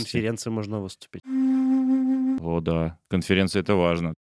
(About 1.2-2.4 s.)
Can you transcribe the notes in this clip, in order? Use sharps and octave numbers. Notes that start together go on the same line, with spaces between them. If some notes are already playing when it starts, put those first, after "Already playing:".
C4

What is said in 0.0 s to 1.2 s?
На конференции можно выступить.